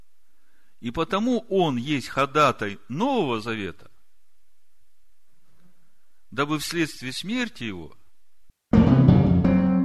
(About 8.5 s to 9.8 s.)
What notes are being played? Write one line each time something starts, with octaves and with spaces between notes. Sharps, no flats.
E2 A3 A#3
C3 E3 B3
F2 C#3 F#3 G3
F2
F#3 C4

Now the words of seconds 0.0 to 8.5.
И потому он есть ходатай Нового Завета, дабы вследствие смерти его,